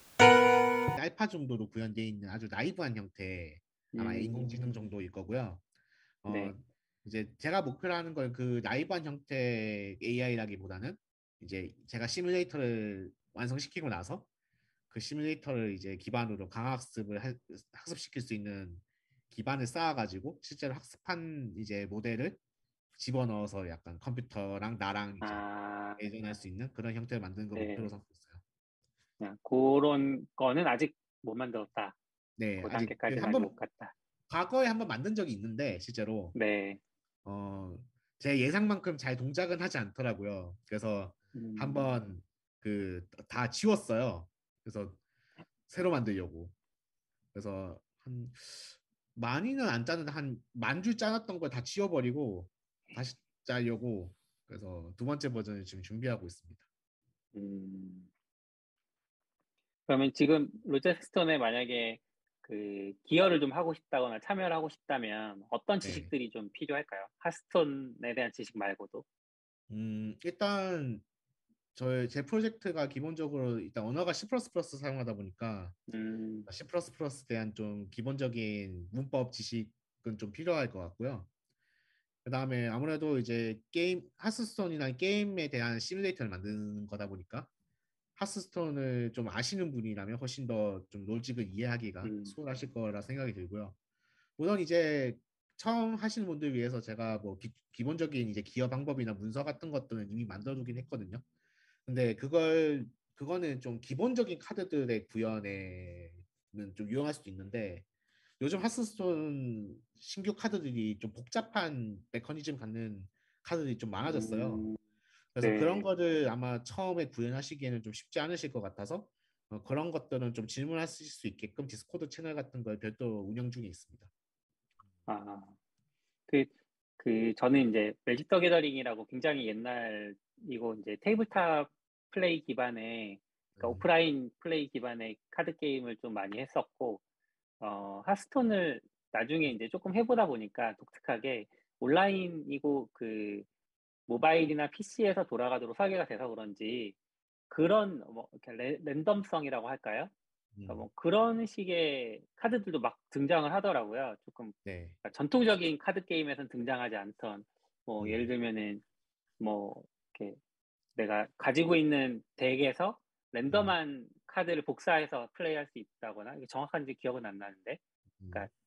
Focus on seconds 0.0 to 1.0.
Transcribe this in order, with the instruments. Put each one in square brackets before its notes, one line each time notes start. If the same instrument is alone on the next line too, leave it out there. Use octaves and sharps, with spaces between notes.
[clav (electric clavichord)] B3 A#4 B4 [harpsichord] F#5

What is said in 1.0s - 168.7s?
알파 정도로 구현되어 있는 아주 나이브한 형태 아마 음, 인공지능 정도일 거고요. 어, 네. 이제 제가 목표로 하는 건그 나이브한 형태의 AI라기보다는 이제 제가 시뮬레이터를 완성시키고 나서 그 시뮬레이터를 이제 기반으로 강학습을 할- 학습시킬 수 있는 기반을 쌓아가지고 실제로 학습한 이제 모델을 집어넣어서 약간 컴퓨터랑 나랑 이제 아, 예전할 수 있는 그런 형태를 만드는 걸 네. 목표로 삼고 있어요. 그냥 그런 거는 아직 못 만들었다. 네, 그 아직 단계까지는 아직 한번 못 갔다. 과거에 한번 만든 적이 있는데 실제로 네. 어, 제 예상만큼 잘 동작은 하지 않더라고요. 그래서 음, 한번 그다 지웠어요. 그래서 새로 만들려고. 그래서 한 많이는 안 짜는데 한만줄 짜놨던 걸다 지워버리고 다시 짜려고. 그래서 두 번째 버전을 지금 준비하고 있습니다. 음. 그러면 지금 로제타 스톤에 만약에 그 기여를 좀 하고 싶다거나 참여를 하고 싶다면 어떤 네. 지식들이 좀 필요할까요? 하스톤에 대한 지식 말고도. 음, 일단 저의 제 프로젝트가 기본적으로 일단 언어가 C++ 사용하다 보니까 음, C++에 대한 좀 기본적인 문법 지식은 좀 필요할 것 같고요. 그 다음에 아무래도 이제 게임, 하스스톤이나 게임에 대한 시뮬레이터를 만드는 거다 보니까 하스스톤을 좀 아시는 분이라면 훨씬 더좀 롤직을 이해하기가 음. 수월하실 거라 생각이 들고요. 물론 이제 처음 하시는 분들 위해서 제가 뭐 기, 기본적인 이제 기여 방법이나 문서 같은 것들은 이미 만들어두긴 했거든요. 근데 그걸 그거는 좀 기본적인 카드들의 구현에는 좀 유용할 수도 있는데 요즘 하스스톤 신규 카드들이 좀 복잡한 메커니즘 갖는 카드들이 좀 많아졌어요. 음, 그래서 네. 그런 거를 아마 처음에 구현하시기에는 좀 쉽지 않으실 것 같아서 어, 그런 것들은 좀 질문하실 수 있게끔 디스코드 채널 같은 걸 별도 운영 중에 있습니다. 아, 그, 그, 저는 이제 매직 더 게더링이라고 굉장히 옛날이고 이제 tabletop 플레이 기반의 그러니까 음. 오프라인 플레이 기반의 카드 게임을 좀 많이 했었고, 어, 하스톤을 나중에 이제 조금 해보다 보니까 독특하게 온라인이고 그 모바일이나 PC에서 돌아가도록 설계가 돼서 그런지 그런 뭐 이렇게 랜덤성이라고 할까요? 그러니까 뭐 그런 식의 카드들도 막 등장을 하더라고요. 조금 네. 그러니까 전통적인 카드 게임에서는 등장하지 않던 뭐 음. 예를 들면은 뭐 이렇게 내가 가지고 있는 덱에서 랜덤한 음. 카드를 복사해서 플레이할 수 있다거나 정확한지 기억은 안 나는데 그러니까 음.